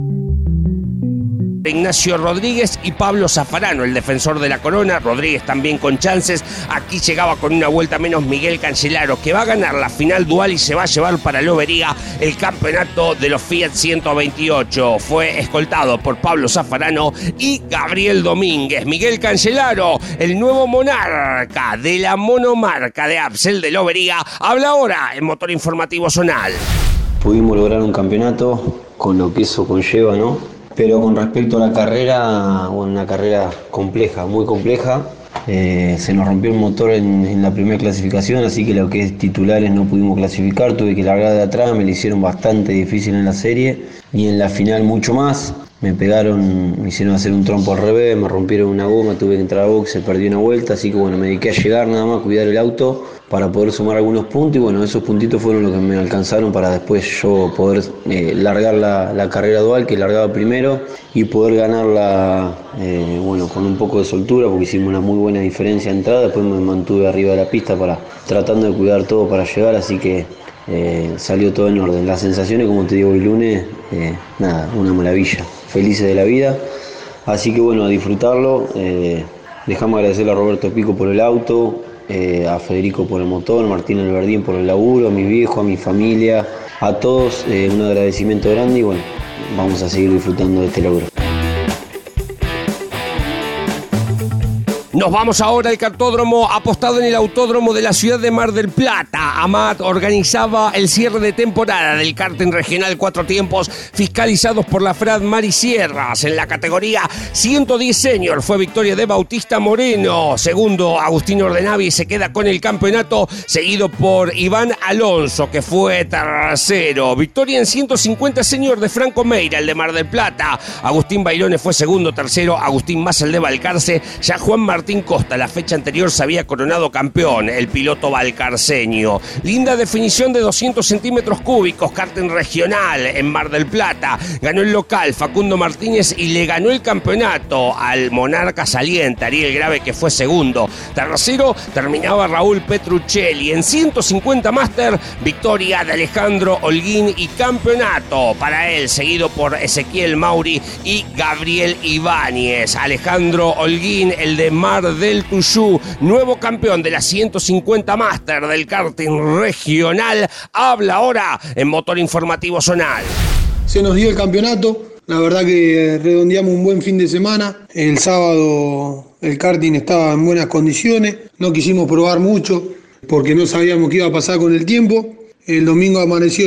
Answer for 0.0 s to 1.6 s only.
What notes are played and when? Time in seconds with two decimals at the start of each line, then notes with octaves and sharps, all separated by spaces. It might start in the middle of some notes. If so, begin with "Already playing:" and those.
Already playing: C#3 G4
0.10 G3
0.29 D2
0.47 E3
0.66 F#3
0.84 B2
1.03 B3
1.21 A2
1.40 F#3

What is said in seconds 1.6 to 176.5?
Ignacio Rodríguez y Pablo Zafarano, el defensor de la corona. Rodríguez también con chances. Aquí llegaba con una vuelta menos Miguel Cancelaro, que va a ganar la final dual y se va a llevar para Lobería el campeonato de los Fiat 128. Fue escoltado por Pablo Zafarano y Gabriel Domínguez. Miguel Cancelaro, el nuevo monarca de la monomarca de Absel de Lobería, habla ahora en Motor Informativo Zonal. Pudimos lograr un campeonato con lo que eso conlleva, ¿no? Pero con respecto a la carrera, una carrera compleja, muy compleja. Eh, se nos rompió el motor en, en, la primera clasificación, así que lo que es titulares no pudimos clasificar. Tuve que largar de atrás, me lo hicieron bastante difícil en la serie y en la final mucho más. Me pegaron, me hicieron hacer un trompo al revés, me rompieron una goma, tuve que entrar a box, se perdió una vuelta, así que bueno, me dediqué a llegar nada más, cuidar el auto para poder sumar algunos puntos y bueno, esos puntitos fueron los que me alcanzaron para después yo poder eh, largar la, la, carrera dual que largaba primero y poder ganarla eh, bueno, con un poco de soltura porque hicimos una muy buena diferencia de entrada, después me mantuve arriba de la pista para tratando de cuidar todo para llegar, así que eh, salió todo en orden. Las sensaciones, como te digo, el lunes, nada, una maravilla, felices de la vida. Así que bueno, a disfrutarlo. Eh, dejamos agradecerle a Roberto Pico por el auto, eh, a Federico por el motor, Martín Alberdín por el laburo, a mi viejo, a mi familia, a todos eh, un agradecimiento grande y bueno, vamos a seguir disfrutando de este logro. Nos vamos ahora al cartódromo apostado en el autódromo de la ciudad de Mar del Plata. Amat organizaba el cierre de temporada del karting regional cuatro tiempos fiscalizados por la FRAD Mari Sierras. En la categoría 110 senior fue victoria de Bautista Moreno. Segundo, Agustín Ordenavi se queda con el campeonato, seguido por Iván Alonso, que fue tercero. Victoria en 150 senior de Franco Meira, el de Mar del Plata. Agustín Bailones fue segundo, tercero. Agustín Más, el de Balcarce. Ya Juan Martínez Martín Costa. La fecha anterior se había coronado campeón, el piloto valcarceño. Linda definición de 200 centímetros cúbicos, karting regional en Mar del Plata. Ganó el local Facundo Martínez y le ganó el campeonato al monarca saliente, Ariel Grave, que fue segundo. Tercero terminaba Raúl Petruccelli. En 150 máster, victoria de Alejandro Holguín y campeonato para él, seguido por Ezequiel Mauri y Gabriel Ibáñez. Alejandro Holguín, el de Mar del Tuyú, nuevo campeón de la 150 máster del karting regional, habla ahora en Motor Informativo Zonal. Se nos dio el campeonato, la verdad que redondeamos un buen fin de semana. El sábado el karting estaba en buenas condiciones, no quisimos probar mucho porque no sabíamos qué iba a pasar con el tiempo. El domingo amaneció